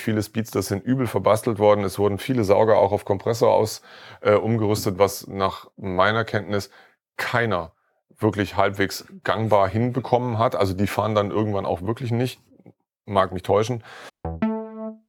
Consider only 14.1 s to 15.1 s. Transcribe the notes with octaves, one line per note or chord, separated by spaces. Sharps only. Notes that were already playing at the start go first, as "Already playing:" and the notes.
E2
A3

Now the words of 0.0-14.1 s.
Viele Speedsters sind übel verbastelt worden. Es wurden viele Sauger auch auf Kompressor aus äh, umgerüstet, was nach meiner Kenntnis keiner wirklich halbwegs gangbar hinbekommen hat. Also die fahren dann irgendwann auch wirklich nicht mag mich täuschen.